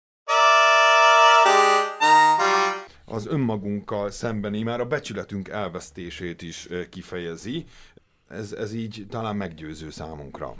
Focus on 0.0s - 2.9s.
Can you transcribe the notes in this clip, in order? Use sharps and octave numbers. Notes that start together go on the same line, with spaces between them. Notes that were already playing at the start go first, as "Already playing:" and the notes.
A#4 D5 E5
G#3 D4 G4
D#3 A#5
F#3 G3 F4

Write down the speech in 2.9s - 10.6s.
az önmagunkkal szembeni, már a becsületünk elvesztését is kifejezi. Ez, ez így talán meggyőző számunkra.